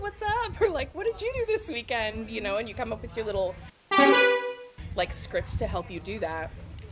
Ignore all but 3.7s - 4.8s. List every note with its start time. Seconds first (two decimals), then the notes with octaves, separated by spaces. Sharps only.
3.91 G4
3.98 C#4
4.05 G4
4.12 B4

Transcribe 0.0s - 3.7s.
what's up? Or, like, what did you do this weekend? You know, and you come up with your little,